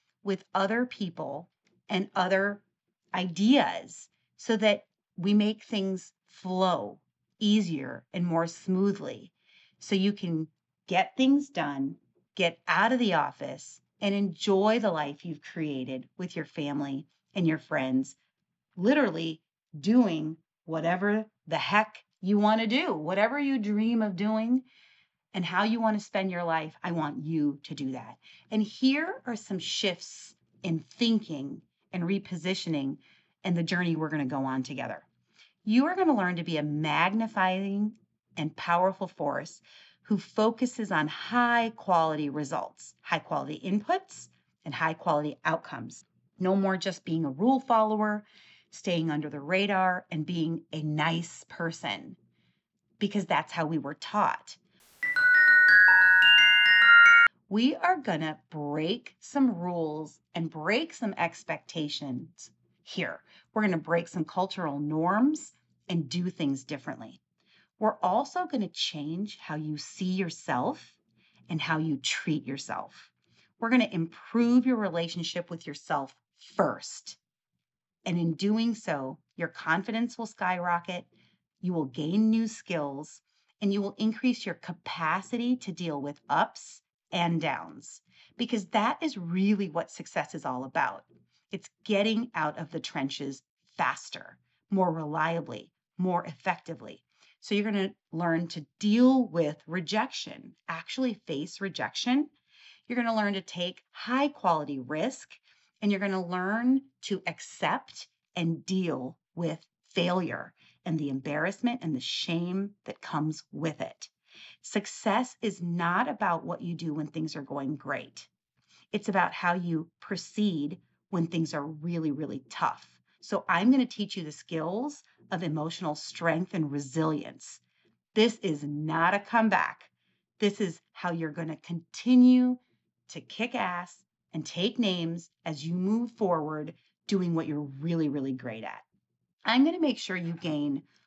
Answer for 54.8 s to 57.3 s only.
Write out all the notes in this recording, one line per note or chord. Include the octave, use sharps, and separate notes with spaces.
B6
F#6
A#6
F#6
G#6
A#5
F#6
F7
C7
A#6
F6
C#7